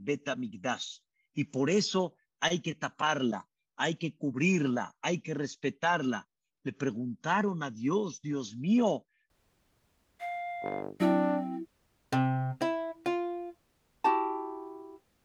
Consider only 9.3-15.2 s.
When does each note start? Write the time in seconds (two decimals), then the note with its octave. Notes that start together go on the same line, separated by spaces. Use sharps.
10.20 F5
10.62 G1
11.00 F#3 C4 D4 E4
12.12 C3
12.62 E4
13.06 F4
14.04 E4 F#4 G4 A5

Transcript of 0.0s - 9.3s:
Betamigdash y por eso hay que taparla, hay que cubrirla, hay que respetarla. Le preguntaron a Dios, Dios mío,